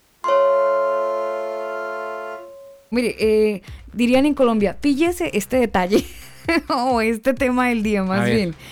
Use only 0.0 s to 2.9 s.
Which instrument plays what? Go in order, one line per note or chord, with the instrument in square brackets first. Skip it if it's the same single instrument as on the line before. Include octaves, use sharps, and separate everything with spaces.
[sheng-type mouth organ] A3 F4 F6 [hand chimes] C#5 C6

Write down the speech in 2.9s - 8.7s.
Mire, eh, dirían en Colombia, píllese este detalle o este tema del día A más ver, bien.